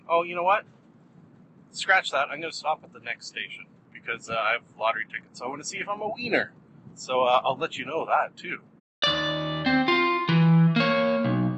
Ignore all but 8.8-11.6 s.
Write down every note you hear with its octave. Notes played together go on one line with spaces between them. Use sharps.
D#2 D5
C4
F4
E3
A#3 C#5
B1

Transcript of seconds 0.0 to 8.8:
Oh, you know what? Scratch that. I'm going to stop at the next station because uh, I have lottery tickets. I want to see if I'm a wiener. So uh, I'll let you know that too.